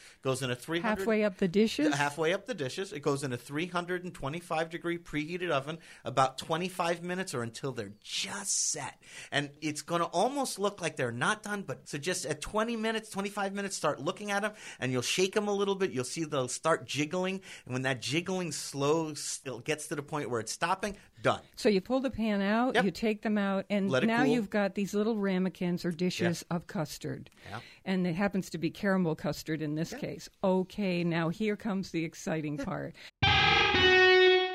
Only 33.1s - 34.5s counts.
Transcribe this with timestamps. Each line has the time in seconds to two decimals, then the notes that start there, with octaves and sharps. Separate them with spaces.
33.23 G4 G#4
33.75 F#4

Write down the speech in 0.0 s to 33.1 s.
goes in a three Halfway up the dishes? halfway up the dishes. It goes in a 325 degree preheated oven about 25 minutes or until they're just set. And it's going to almost look like they're not done, but so just at 20 minutes, 25 minutes, start looking at them and you'll shake them a little bit. You'll see they'll start jiggling. And when that jiggling slows, it gets to the point where it's stopping, done. So you pull the pan out, Yep. you take them out, and now cool. you've got these little ramekins or dishes of custard. Yeah. And it happens to be caramel custard in this case. Okay, now here comes the exciting part.